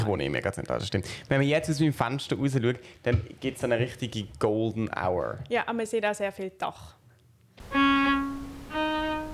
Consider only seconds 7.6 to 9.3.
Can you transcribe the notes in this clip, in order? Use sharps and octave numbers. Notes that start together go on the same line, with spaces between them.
C#4
D#4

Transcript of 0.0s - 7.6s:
Ich wohne eh mega zentral, das stimmt. Wenn man jetzt aus meinem Fenster raus schaut, dann gibt es eine richtige Golden Hour. Ja, aber man sieht auch sehr viel Dach.